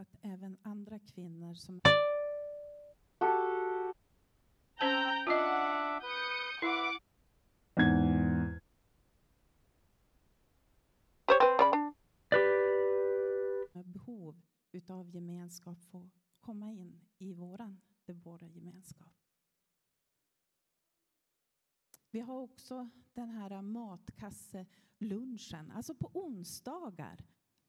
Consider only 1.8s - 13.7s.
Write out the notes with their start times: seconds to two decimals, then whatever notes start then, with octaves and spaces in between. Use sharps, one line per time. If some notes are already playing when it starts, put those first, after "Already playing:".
1.85 D5
3.21 F#4 G4 A4
4.81 C4 C#4 C5 G5 A5 A#5 E6 G6
5.27 D4 F4 D#5 E5 F#5 D6
6.03 B4 D#6 G6 C#7
6.62 E4 B4 E5 F#5 D6
7.77 E2 G#2 G#6
11.28 G4 C5 C#5
11.40 C4 B4
11.59 C#3 D5 B5
11.73 D4
12.32 G4 B4 D5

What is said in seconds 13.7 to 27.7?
är i behov utav gemenskap får komma in i våran gemenskap. Vi har också den här matkasselunchen, alltså på onsdagar.